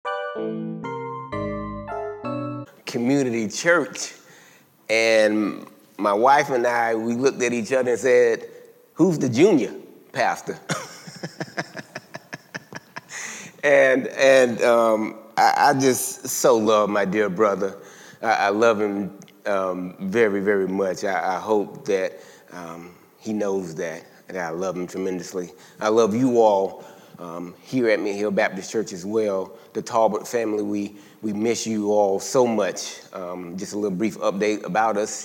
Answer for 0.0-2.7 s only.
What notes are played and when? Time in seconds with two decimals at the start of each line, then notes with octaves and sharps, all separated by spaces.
0.05 B4 D5 G5 D6 F#6
0.35 E3 A3
0.83 C3 A#4 C6
1.32 G#1 G#3 D#4 D5 C6 B6
1.88 G#4 E5 F5 A5
2.24 B2 D4 C#5 E6